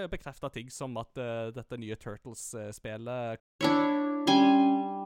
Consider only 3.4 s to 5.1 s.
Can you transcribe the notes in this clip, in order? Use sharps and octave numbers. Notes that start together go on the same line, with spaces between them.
D4 E4 C#5
G3 C#4 G#5 C6